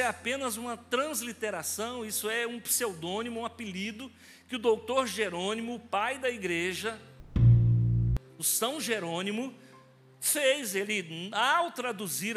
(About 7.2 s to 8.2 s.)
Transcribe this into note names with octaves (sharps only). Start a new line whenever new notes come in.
A#1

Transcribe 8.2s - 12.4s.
o São Jerônimo, fez. Ele, ao traduzir